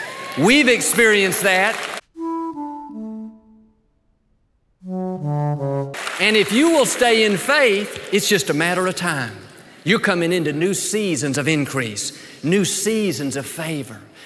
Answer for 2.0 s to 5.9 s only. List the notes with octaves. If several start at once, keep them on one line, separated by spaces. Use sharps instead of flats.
E4
D4
A3
F#3
D3
C#3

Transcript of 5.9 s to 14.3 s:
and if you will stay in faith, it's just a matter of time. You're coming into new seasons of increase, new seasons of favor.